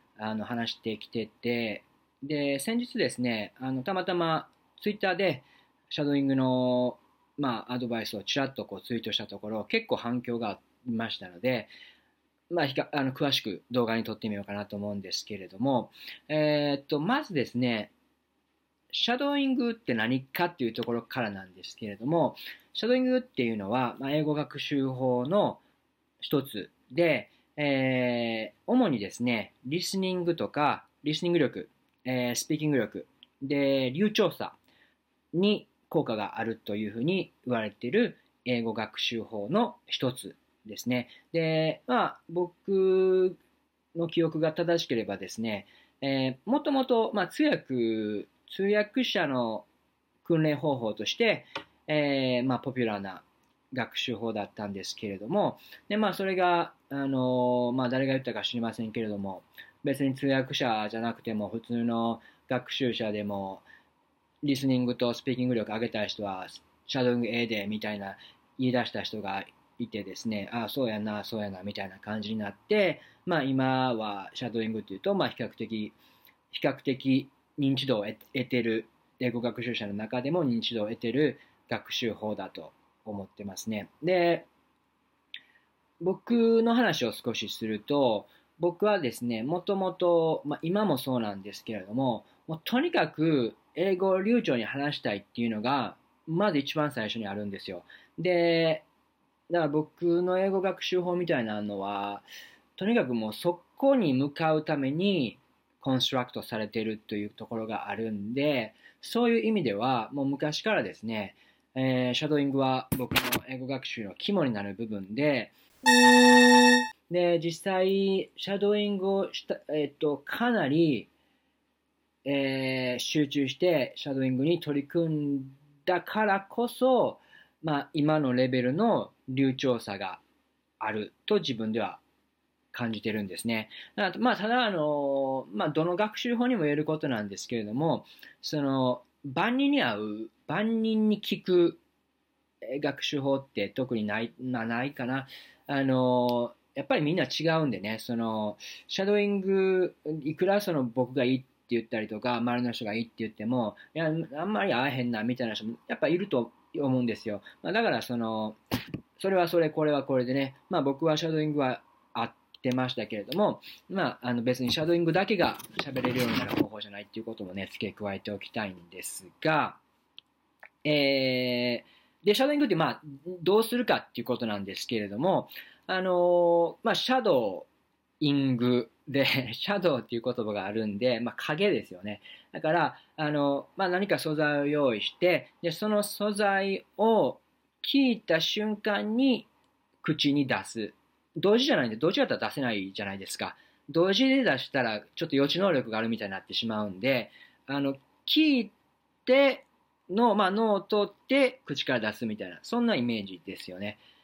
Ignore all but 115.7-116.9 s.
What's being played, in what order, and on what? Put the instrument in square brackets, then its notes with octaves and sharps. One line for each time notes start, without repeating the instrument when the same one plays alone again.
[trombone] B3 [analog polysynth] A5 A#6